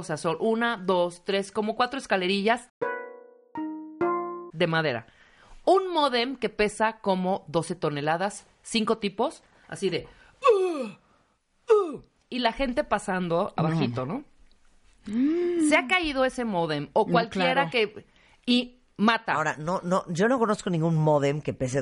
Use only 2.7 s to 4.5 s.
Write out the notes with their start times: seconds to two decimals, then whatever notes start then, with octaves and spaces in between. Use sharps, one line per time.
2.82 A#4 B4 C#5
3.55 D#4 A#5
4.01 F4 D5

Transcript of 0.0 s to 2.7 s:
o sea, son una, dos, tres, como cuatro escalerillas